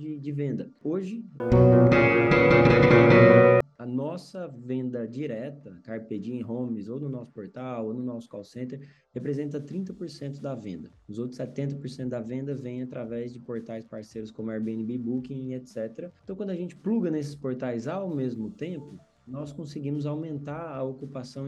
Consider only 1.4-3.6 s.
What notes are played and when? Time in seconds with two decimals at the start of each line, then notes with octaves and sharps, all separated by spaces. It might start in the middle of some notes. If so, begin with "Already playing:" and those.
Already playing: A#2 B3
1.52 B2 F#3
1.72 A#2
1.91 A#2 C#3
2.12 A#2
2.31 C#3 B3
2.50 A#2 C#3
2.65 B2
2.70 C#3 B3
2.82 B2
2.90 A#2 C#3
3.10 B2 F#3
3.30 B3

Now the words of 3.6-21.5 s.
a nossa venda direta, Carpe Diem Homes, ou no nosso portal, ou no nosso call center, representa 30% da venda. Os outros 70% da venda vem através de portais parceiros como Airbnb, Booking, etc. Então, quando a gente pluga nesses portais ao mesmo tempo, nós conseguimos aumentar a ocupação